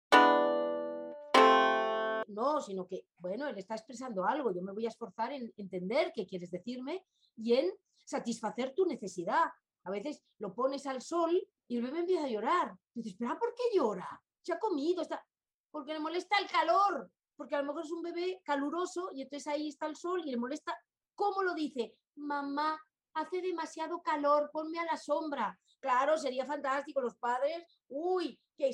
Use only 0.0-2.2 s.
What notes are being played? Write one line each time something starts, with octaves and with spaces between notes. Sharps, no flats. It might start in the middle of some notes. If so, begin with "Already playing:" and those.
E3 G#3 B3 D4
C3 F3 A3 C4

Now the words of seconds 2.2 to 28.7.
no, sino que, bueno, él está expresando algo, yo me voy a esforzar en entender qué quieres decirme y en satisfacer tu necesidad. A veces lo pones al sol y el bebé empieza a llorar. Dices, pero ¿por qué llora? Se ha comido, está... porque le molesta el calor, porque a lo mejor es un bebé caluroso y entonces ahí está el sol y le molesta. ¿Cómo lo dice? Mamá, hace demasiado calor, ponme a la sombra. Claro, sería fantástico los padres, uy, que